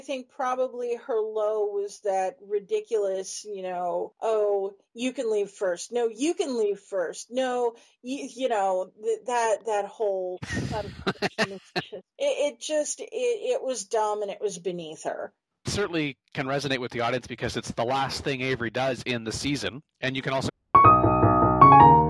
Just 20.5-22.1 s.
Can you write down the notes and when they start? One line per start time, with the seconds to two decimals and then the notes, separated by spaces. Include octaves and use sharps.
20.75 C#6
20.84 B1 D#6
21.03 B1
21.23 B1
21.42 B1
21.61 C#3 C#6
21.72 G#5
21.80 D#2 A#5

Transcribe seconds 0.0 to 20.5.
think probably her low was that ridiculous, you know, oh, you can leave first. No, you can leave first. No, you you know, th- that that whole it, it just it, it was dumb and it was beneath her. Certainly can resonate with the audience because it's the last thing Avery does in the season, and you can also